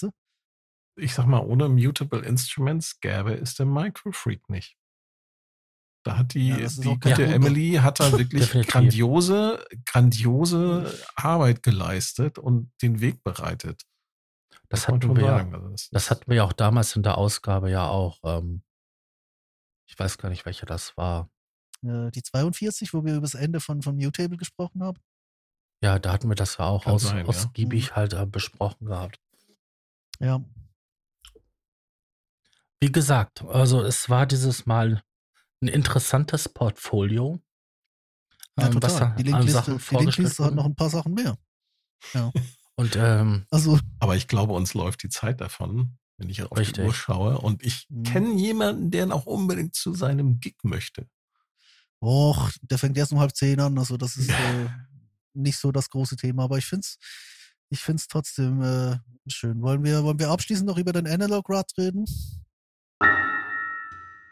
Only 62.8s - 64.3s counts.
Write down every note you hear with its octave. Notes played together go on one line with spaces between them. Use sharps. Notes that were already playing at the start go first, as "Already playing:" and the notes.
E6 F6 A6 A#6